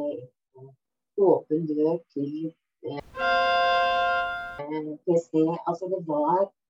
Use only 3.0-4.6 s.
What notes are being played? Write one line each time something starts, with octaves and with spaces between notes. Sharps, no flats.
C5 F5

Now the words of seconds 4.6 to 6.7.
PC. Altså det var